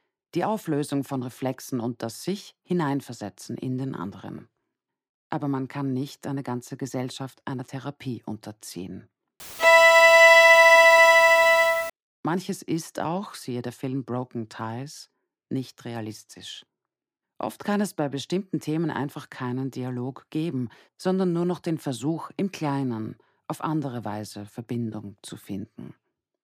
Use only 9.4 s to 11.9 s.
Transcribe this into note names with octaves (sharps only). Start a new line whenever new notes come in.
E5 B5